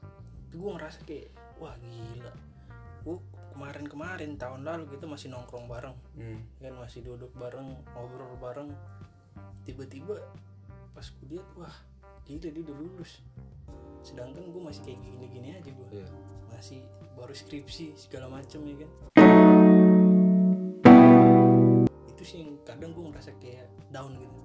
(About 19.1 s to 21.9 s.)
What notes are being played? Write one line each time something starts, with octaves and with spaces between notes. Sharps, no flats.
F#3 A3 D#4
B2 G3 B3 E4